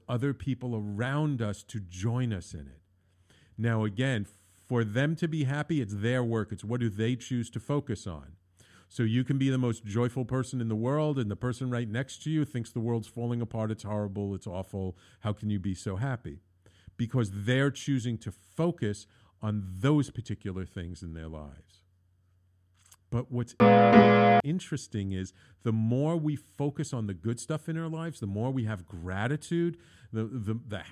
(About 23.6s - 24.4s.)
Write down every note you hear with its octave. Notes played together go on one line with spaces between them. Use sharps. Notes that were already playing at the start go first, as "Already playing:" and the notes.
Already playing: A#2 G#3 B3 D5
A#2 G#3 B3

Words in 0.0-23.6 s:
other people around us to join us in it. Now, again, for them to be happy, it's their work. It's what do they choose to focus on. So you can be the most joyful person in the world, and the person right next to you thinks the world's falling apart, it's horrible, it's awful. How can you be so happy? Because they're choosing to focus on those particular things in their lives. But what's